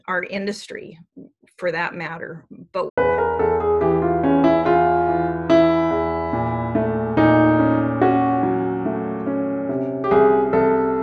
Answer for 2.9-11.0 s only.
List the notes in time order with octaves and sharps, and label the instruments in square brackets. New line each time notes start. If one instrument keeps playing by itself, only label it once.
[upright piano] E2 [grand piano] B4
[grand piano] A#4
[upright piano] E2 [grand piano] A4
[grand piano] G#4
[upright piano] E3 [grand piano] G4
[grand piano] F4
[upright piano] E2 [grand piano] C#4
[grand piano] E4
[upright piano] E2 [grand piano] F4
[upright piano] E3
[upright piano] E3 [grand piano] E4
[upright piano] E2
A#2
A3
[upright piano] A#2 [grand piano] D#4
[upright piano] C#4
[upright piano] C#4 [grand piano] F#4
[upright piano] F#3
A3
C#4
C3
[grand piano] G4
[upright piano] C2 [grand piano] G#4
[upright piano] C2 [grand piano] A4